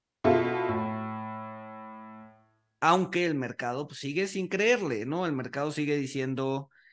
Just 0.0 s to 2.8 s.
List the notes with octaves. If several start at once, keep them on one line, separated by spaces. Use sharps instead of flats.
B2 E4 F4 A4
A2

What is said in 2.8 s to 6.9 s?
aunque el mercado pues, sigue sin creerle, ¿no? El mercado sigue diciendo